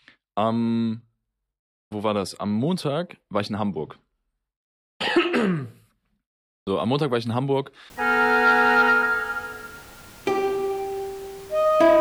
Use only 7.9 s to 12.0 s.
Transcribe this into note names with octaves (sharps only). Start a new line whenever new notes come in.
B3 A4 G#5 A#5 F6
G4
D#5
E4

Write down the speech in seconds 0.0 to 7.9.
Am, wo war das? Am Montag war ich in Hamburg. So, am Montag war ich in Hamburg,